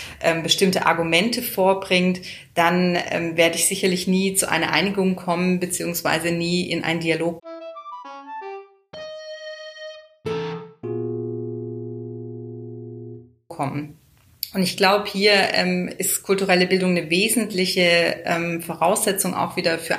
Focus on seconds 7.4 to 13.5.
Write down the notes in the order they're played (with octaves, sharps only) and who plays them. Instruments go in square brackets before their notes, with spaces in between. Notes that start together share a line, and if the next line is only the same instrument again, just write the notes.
[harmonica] E4
E5
D6
B5
C#4
A5
G4
[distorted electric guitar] D#5
[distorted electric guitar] E3 A#4 [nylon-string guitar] A4
[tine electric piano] A#2 B3 F4 F#4 G#4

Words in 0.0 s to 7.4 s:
ähm, bestimmte Argumente vorbringt, dann ähm, werde ich sicherlich nie zu einer Einigung kommen, beziehungsweise nie in einen Dialog